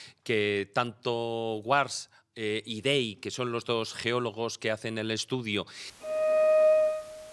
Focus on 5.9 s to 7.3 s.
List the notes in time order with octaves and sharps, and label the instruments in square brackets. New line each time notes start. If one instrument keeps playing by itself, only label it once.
[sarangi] D#5